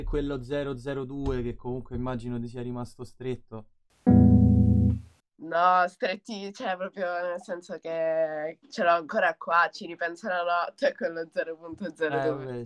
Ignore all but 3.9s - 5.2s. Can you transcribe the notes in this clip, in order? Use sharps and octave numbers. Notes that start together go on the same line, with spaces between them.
E2 A2 G3 G#3 B3